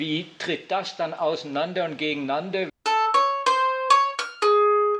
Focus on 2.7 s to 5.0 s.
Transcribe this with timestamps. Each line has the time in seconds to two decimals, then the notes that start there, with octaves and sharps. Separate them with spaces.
2.86 A4
3.14 C#5
3.46 C5
3.90 C#5
4.19 F6
4.42 G#4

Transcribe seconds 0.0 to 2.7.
wie tritt das dann auseinander und gegeneinander,